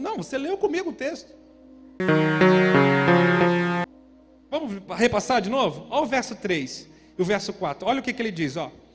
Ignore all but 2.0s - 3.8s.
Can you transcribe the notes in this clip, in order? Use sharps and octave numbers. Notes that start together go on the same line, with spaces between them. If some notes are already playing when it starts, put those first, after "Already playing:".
Already playing: F#3
D#3
F#3
C#3
F3
F3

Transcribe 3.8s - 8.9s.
Vamos repassar de novo? Olha o verso 3 e o verso 4. Olha o que, que ele diz: ó.